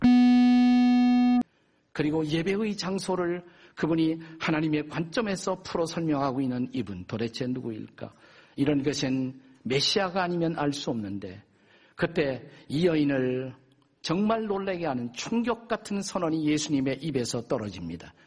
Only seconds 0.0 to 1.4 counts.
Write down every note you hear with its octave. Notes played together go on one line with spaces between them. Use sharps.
B3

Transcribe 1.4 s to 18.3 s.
그리고 예배의 장소를 그분이 하나님의 관점에서 풀어 설명하고 있는 이분 도대체 누구일까? 이런 것은 메시아가 아니면 알 수 없는데 그때 이 여인을 정말 놀라게 하는 충격 같은 선언이 예수님의 입에서 떨어집니다.